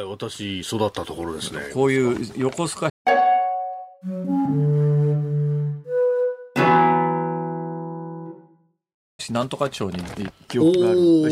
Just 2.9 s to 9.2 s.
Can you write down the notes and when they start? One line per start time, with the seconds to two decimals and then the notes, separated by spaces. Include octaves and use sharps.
3.07 C#5 F#5
4.03 F#3
4.26 C#4
4.48 D3
5.17 D3
5.86 B4
6.56 E3 F#3 B3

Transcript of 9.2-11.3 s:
市なんとか町に記憶がある。